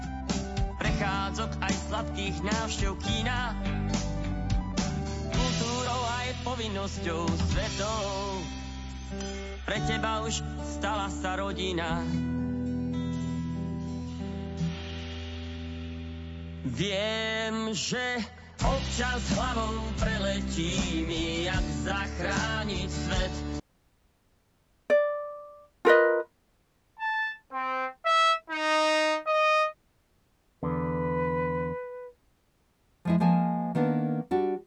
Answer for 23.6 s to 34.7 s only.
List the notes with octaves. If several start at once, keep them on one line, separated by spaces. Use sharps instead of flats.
D5
F4 A#4 B4 D#5
A5
C4
E5
D#4
D#5
E2 D3 B4
F3 G#3 E4
F3 G#3 A#3 G#5 A5
D#3 A#3 B3 D4
G3 D4 F#4